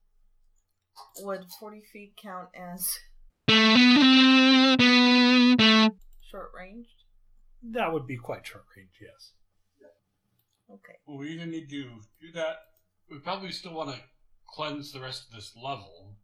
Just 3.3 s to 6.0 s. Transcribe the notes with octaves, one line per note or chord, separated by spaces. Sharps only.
A3
B3
D4
C4
B3
A3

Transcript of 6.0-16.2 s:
short ranged? That would be quite short range, yes. Okay. well, we either need to do that. We probably still want to cleanse the rest of this level.